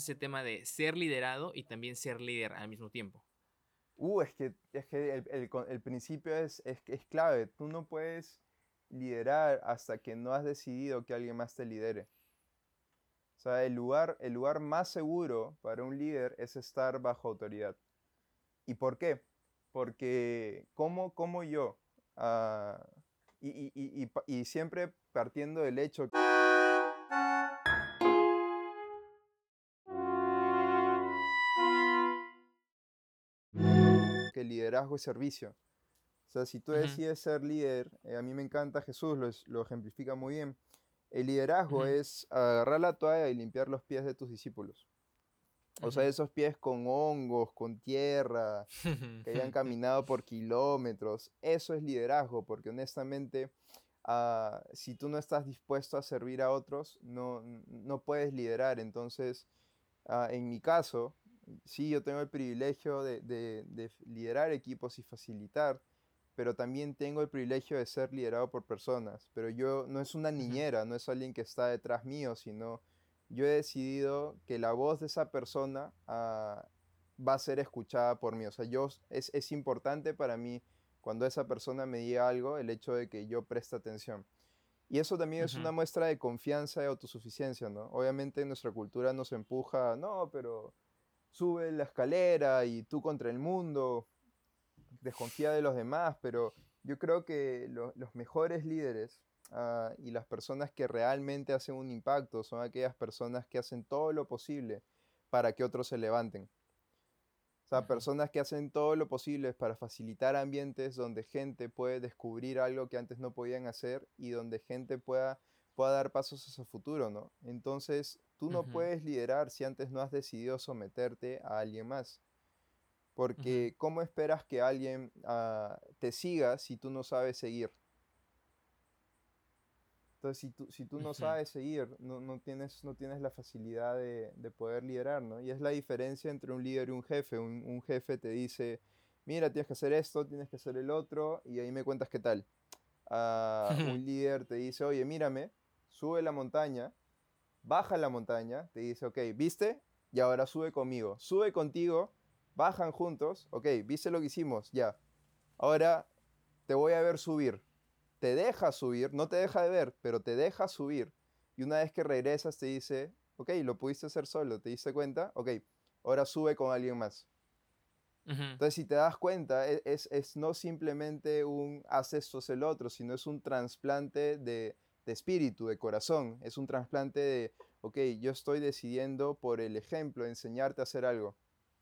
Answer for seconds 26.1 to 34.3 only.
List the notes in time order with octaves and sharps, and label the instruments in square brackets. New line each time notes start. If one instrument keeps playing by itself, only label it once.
[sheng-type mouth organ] D#4 F#4 B4 G5 G#5
C#4 F#5 A5
[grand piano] G#6
[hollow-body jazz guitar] F4 [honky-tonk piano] G#4 G#5
[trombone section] F#2 F4 F#4
[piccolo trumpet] B5
[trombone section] B3 F4
[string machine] G#2 E3 F#4 A6
A6